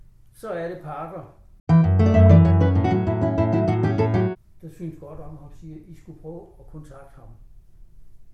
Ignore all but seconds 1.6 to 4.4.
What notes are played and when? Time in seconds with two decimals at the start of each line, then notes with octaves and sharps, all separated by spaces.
1.69 E3 G5
1.84 F#2
1.99 A3
2.06 D5
2.14 F#2 E5
2.29 E3 D5
2.45 F#2 C#5
2.60 C#4 B4
2.75 A2
2.84 F#4
2.91 F#3
3.07 A2 E4
3.21 C#4 E4
3.38 A2 E4
3.52 F#3 E4
3.68 A2 F#4
3.83 C#4 G4
3.98 A2 A4
4.14 F#3 G4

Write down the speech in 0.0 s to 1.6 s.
så er det Parker,